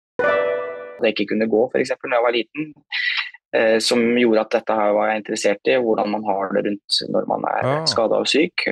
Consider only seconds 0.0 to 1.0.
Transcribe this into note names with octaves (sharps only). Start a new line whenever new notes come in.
B4 D5 E5